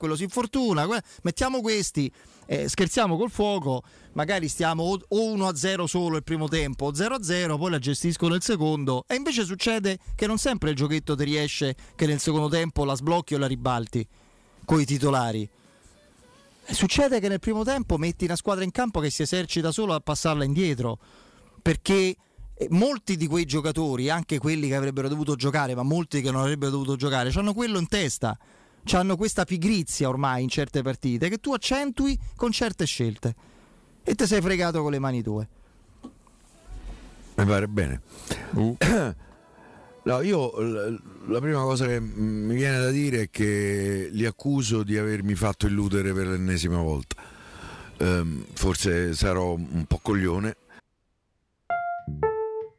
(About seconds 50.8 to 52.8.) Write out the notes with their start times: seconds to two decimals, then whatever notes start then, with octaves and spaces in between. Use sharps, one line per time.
51.70 F5
52.07 D2
52.23 A4